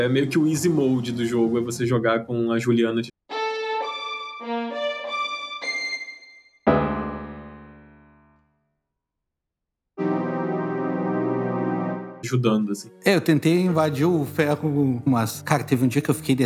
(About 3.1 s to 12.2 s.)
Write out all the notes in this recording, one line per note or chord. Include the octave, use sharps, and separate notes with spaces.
A4
D6
A#3
D5
D6
C7
D2 G#3 D4 B4 E5 D#6
B2 E3 F#3 C4 D#4 G4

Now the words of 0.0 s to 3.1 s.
É meio que o easy mode do jogo, é você jogar com a Juliana te